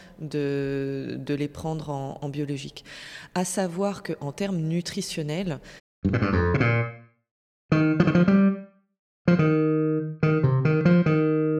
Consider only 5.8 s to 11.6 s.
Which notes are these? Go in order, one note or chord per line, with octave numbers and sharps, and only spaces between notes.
G2
A#2
G2
F2
C3
A#2
D#3
F3
D#3
F3
G3
F3
D#3
D#3
C3
D#3
F3
D#3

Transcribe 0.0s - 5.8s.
de, les prendre en, biologique. À savoir qu'en termes nutritionnels,